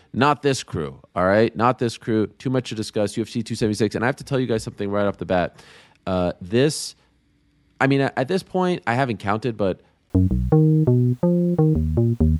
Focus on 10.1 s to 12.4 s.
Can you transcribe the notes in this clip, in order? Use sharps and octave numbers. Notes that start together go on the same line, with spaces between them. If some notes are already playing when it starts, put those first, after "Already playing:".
F#2
B1
D#3
B2
F3
D#3
D#2
A#2
D#2